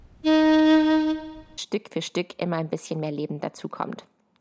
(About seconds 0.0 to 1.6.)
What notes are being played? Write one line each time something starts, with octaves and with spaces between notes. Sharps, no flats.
D#4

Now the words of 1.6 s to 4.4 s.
Stück für Stück immer ein bisschen mehr Leben dazukommt.